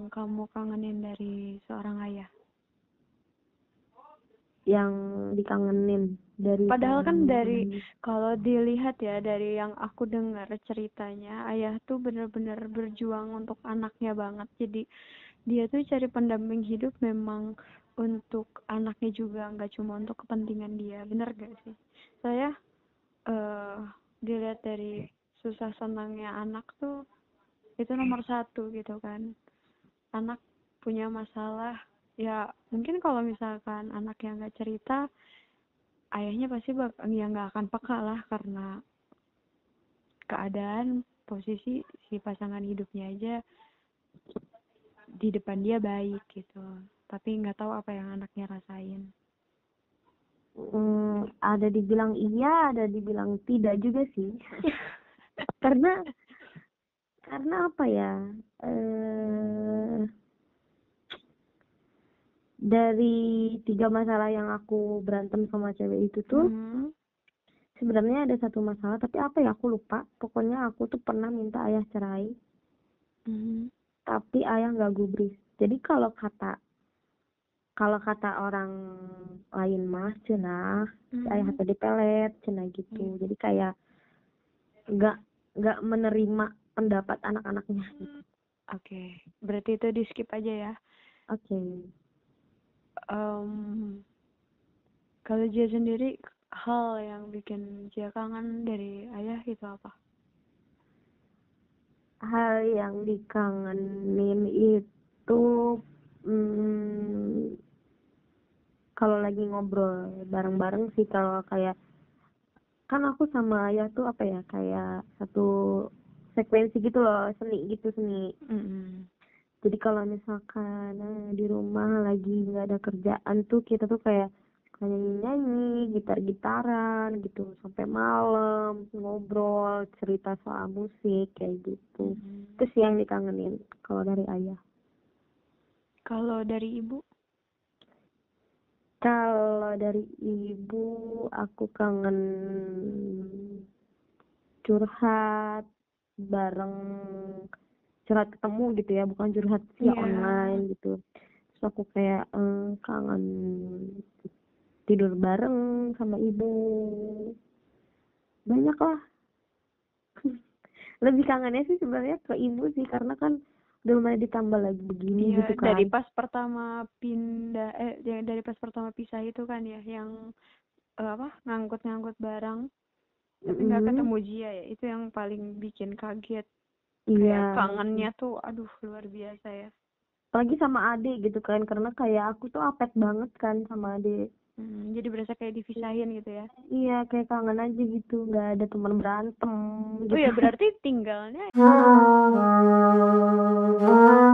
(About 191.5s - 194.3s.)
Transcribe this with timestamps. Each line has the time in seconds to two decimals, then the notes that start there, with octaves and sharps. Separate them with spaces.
191.55 B3
191.67 C#4
191.79 B3
191.94 A#3
192.32 G#3
193.78 G#3
193.87 A#3
194.07 B3